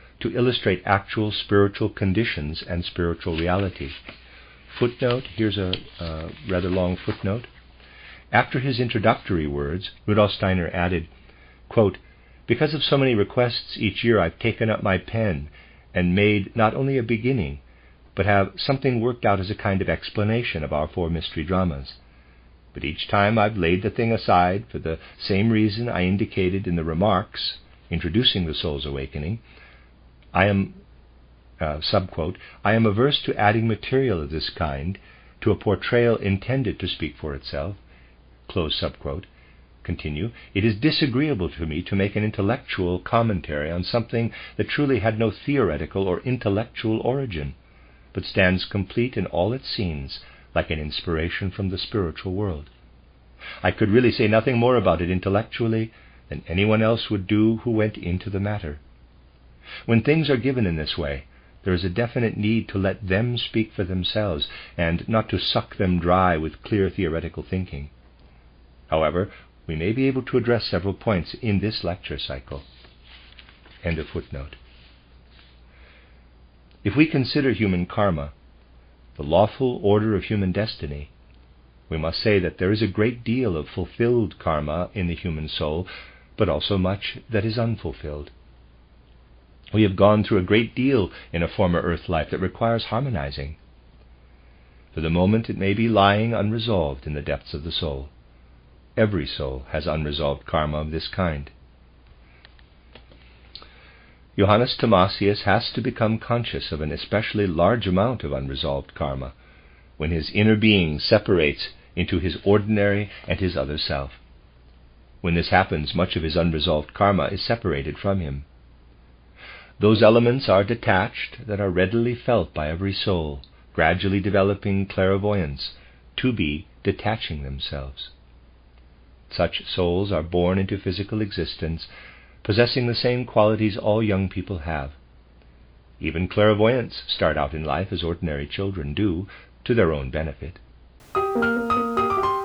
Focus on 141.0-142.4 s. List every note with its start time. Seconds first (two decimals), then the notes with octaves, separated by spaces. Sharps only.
141.15 G4 D#6
141.35 A#3
141.42 F6
141.57 A#3
141.70 D#6
141.77 A#3
141.97 G4 D#6
142.10 D6
142.17 G4
142.23 C6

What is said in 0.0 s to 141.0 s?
to illustrate actual spiritual conditions and spiritual reality. Footnote here's a, rather long footnote. After his introductory words, Rudolf Steiner added, quote, Because of so many requests each year, I've taken up my pen and made not only a beginning, but have something worked out as a kind of explanation of our four mystery dramas. But each time I've laid the thing aside for the same reason I indicated in the remarks introducing the soul's awakening. I am, uh, subquote, I am averse to adding material of this kind to a portrayal intended to speak for itself. Close subquote. Continue. It is disagreeable to me to make an intellectual commentary on something that truly had no theoretical or intellectual origin but stands complete in all its scenes, like an inspiration from the spiritual world. I could really say nothing more about it intellectually than anyone else would do who went into the matter. When things are given in this way, there is a definite need to let them speak for themselves and not to suck them dry with clear theoretical thinking. However, we may be able to address several points in this lecture cycle. End of footnote. If we consider human karma, the lawful order of human destiny, we must say that there is a great deal of fulfilled karma in the human soul, but also much that is unfulfilled. We have gone through a great deal in a former earth life that requires harmonizing. For the moment, it may be lying unresolved in the depths of the soul. Every soul has unresolved karma of this kind. Johannes Thomasius has to become conscious of an especially large amount of unresolved karma when his inner being separates into his ordinary and his other self. When this happens, much of his unresolved karma is separated from him. Those elements are detached that are readily felt by every soul, gradually developing clairvoyance to be detaching themselves. Such souls are born into physical existence, possessing the same qualities all young people have. Even clairvoyants start out in life as ordinary children do, to their own benefit.